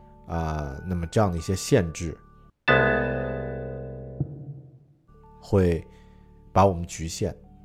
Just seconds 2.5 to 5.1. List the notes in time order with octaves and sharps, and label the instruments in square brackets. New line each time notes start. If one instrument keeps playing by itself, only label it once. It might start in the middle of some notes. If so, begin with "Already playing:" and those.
[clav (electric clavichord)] C2 G#3 B3 A5